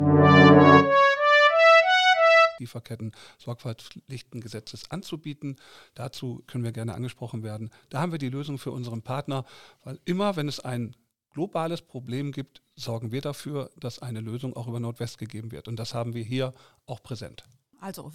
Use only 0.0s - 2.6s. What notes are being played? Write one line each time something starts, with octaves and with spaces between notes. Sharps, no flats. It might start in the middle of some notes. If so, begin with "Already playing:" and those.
Already playing: F#2 D3
D5
C#5
C#5
D5
E5
F#5
E5